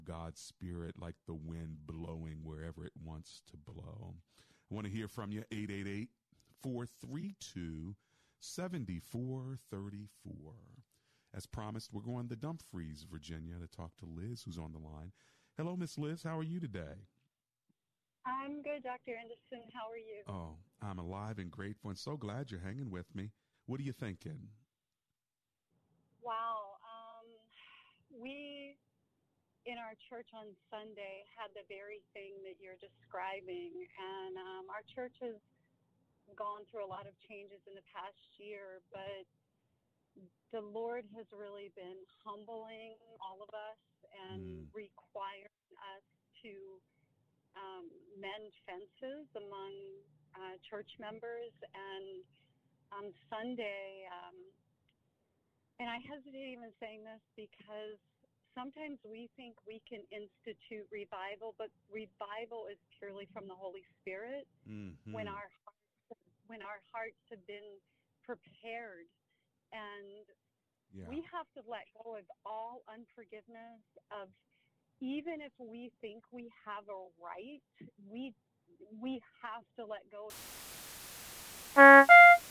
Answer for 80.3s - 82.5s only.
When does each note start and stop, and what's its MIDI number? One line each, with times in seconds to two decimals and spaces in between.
81.77 82.00 61
82.09 82.33 77